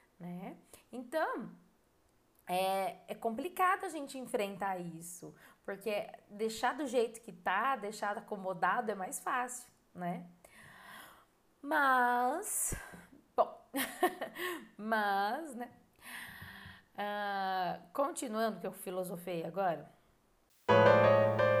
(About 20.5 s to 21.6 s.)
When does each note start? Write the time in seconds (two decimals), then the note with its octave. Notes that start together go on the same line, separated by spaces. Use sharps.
20.69 A2 F3 G#3 B4 C#5
20.86 C5 D5
21.04 C#5 D#5
21.39 C5 D5